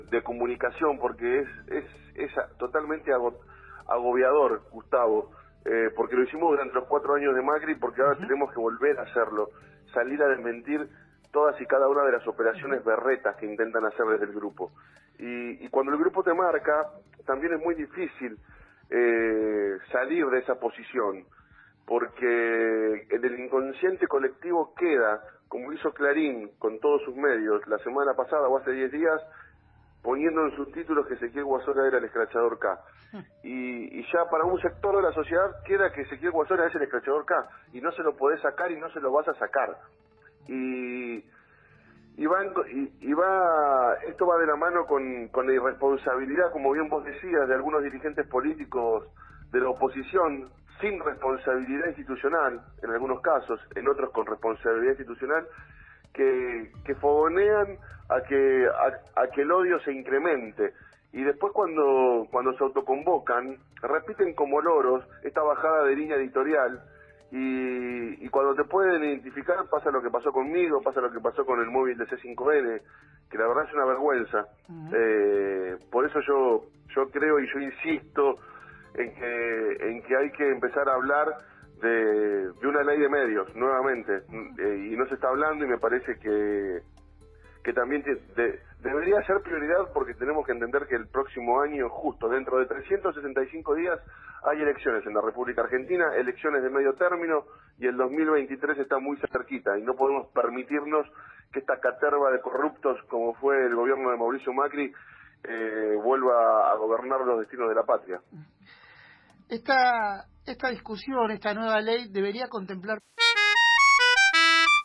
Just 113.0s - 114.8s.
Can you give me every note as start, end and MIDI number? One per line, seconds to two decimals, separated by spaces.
113.20 113.30 70
113.36 113.51 68
113.55 113.77 82
113.79 113.97 85
114.00 114.15 71
114.16 114.28 79
114.34 114.63 64
114.66 114.77 86